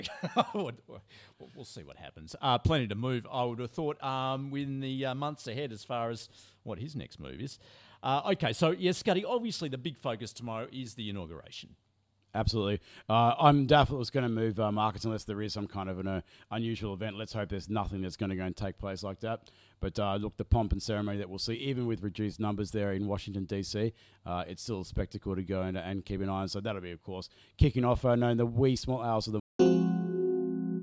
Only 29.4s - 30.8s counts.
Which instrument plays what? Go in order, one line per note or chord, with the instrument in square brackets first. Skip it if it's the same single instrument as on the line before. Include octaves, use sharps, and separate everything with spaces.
[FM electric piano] F3 G#3 C4 F#4